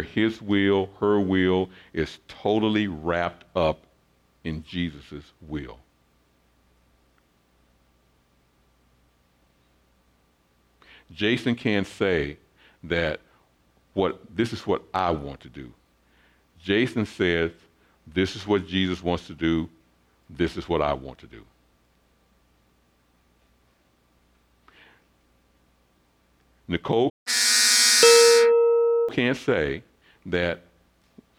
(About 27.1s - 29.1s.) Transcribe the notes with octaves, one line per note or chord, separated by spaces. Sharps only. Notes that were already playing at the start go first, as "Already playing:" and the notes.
G#3 A#3 B3
A#4